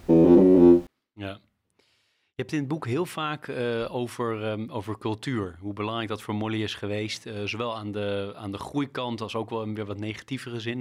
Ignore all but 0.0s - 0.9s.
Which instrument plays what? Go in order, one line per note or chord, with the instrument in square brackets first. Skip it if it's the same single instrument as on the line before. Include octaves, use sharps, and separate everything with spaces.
[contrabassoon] E2
F2
G2
F#2
F2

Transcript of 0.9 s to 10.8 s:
Ja. Je hebt in het boek heel vaak uh, over, um, over cultuur. Hoe belangrijk dat voor Molly is geweest. Uh, zowel aan de, aan de groeikant als ook wel in weer wat negatievere zin.